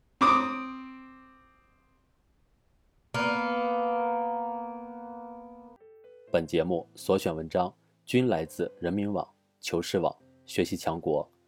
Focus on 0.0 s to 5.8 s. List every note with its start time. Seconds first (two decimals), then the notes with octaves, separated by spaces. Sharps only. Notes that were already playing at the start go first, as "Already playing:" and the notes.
0.21 C4 D6 D#6
3.14 A#3 B3